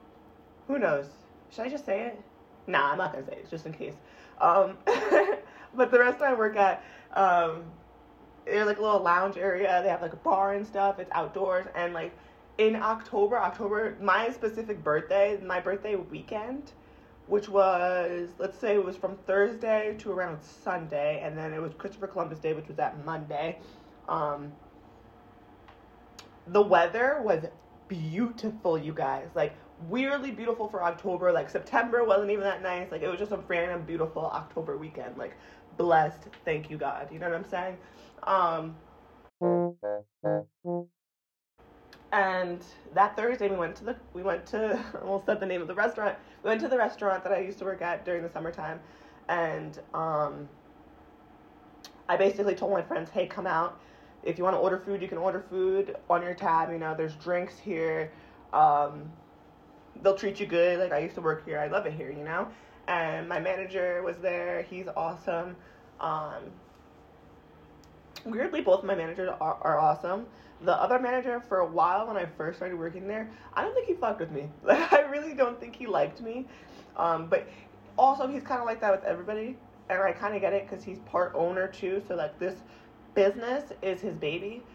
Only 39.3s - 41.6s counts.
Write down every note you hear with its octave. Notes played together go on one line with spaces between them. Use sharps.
A#2 F3
G#2
G#2 D#3
F3